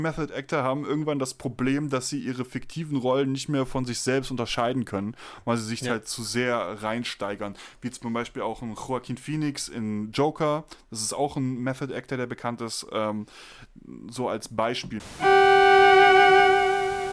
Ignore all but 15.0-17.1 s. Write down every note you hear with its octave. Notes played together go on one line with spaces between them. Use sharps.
G4 F#5